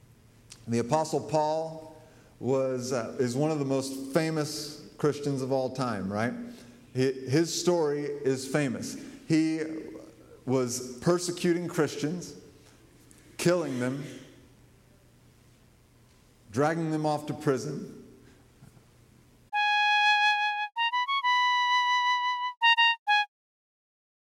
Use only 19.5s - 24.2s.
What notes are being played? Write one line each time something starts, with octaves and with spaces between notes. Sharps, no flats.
G#5
A#5
B5
C#6
B5
A#5
A#5
G#5